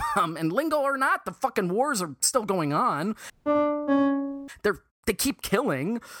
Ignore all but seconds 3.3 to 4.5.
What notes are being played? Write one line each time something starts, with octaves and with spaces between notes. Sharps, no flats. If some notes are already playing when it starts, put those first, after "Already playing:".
D4
C#4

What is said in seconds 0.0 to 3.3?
Um, and lingo or not, the fucking wars are still going on.